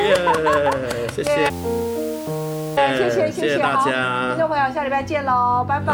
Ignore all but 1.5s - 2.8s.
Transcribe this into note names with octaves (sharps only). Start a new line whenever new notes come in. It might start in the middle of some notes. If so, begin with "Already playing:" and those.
Already playing: F2
A#3
D#4
D#3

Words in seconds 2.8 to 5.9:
谢谢，谢谢大家，听众朋友，下礼拜见喽，拜拜！